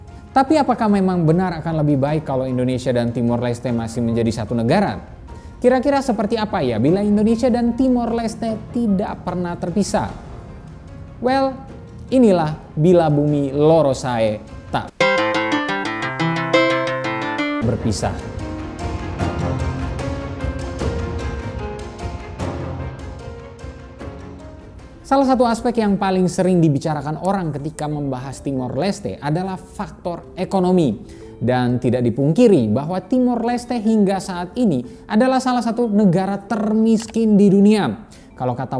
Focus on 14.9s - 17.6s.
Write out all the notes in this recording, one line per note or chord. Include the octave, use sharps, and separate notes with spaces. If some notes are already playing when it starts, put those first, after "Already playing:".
G3 C5
A2
A2
D4
G3
A2
C3
E3
C3
E4 C5
C3
C3
A2
D4
D4